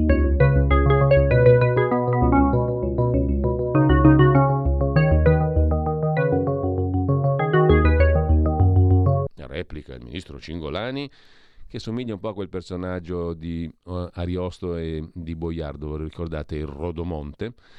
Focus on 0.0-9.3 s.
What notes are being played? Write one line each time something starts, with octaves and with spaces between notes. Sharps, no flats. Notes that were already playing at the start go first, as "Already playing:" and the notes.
Already playing: D#2
C#2 C#5
C#2
C#3 B4
C#2
C#2 G#4
C#3 G#4
C#3
C#5
C#2
B2 B4
B2 B4
B2 B4
B2 G#4
B2 B3
B2
B3
C#2
C#4
C#2
B2
B2
C#2
B2
C#2
C#2
B2
B2
C#3 D#4
C#2 F#4
C#3 D#4
C#3 F#4
C#3 C#4
C#3
C#2
C#3
D#3 C#5
D#2
D#3 B4
D#3
D#2
D#3
D#3
D#3
C#3 B4
F#2
C#3
F#2
F#2
F#2
C#3
C#3
D#3 G#4
D#3 F#4
D#2 G#4
D#2 B4
D#2 C#5
D#3
D#2
D#3
F#2
F#2
F#2
C#3